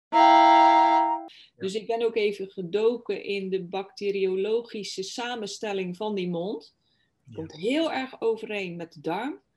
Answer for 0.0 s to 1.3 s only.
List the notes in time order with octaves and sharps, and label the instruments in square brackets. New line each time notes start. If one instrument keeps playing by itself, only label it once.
[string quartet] E4 F5 G5 [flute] A#5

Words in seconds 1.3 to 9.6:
Dus ik ben ook even gedoken in de bacteriologische samenstelling van die mond. Het komt heel erg overeen met de darm.